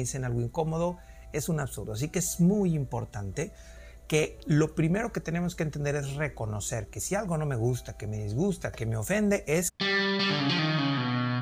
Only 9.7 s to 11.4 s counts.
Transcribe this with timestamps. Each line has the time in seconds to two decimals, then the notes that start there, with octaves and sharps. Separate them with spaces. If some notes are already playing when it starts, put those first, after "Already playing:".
9.81 G3
10.20 G3
10.30 D3
10.40 C#3
10.49 F3
10.58 D#3
10.78 C#3
10.97 B2